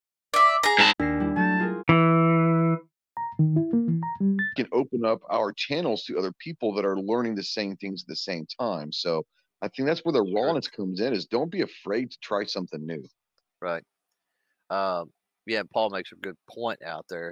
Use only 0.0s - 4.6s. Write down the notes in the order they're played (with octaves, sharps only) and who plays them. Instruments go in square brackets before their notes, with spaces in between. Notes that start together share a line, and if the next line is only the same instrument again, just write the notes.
[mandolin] D5 E5
G#4 A#5
[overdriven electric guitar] G#2 A5
[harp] D#2 A#6 C7 [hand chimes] D4
[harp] G3 E4
[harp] F#3 A3 G6 [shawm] A5
[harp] F4 G#4 A#4
[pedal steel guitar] E3
[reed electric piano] A#5
D#3
E4
A#3
E3
A#5
G3
A6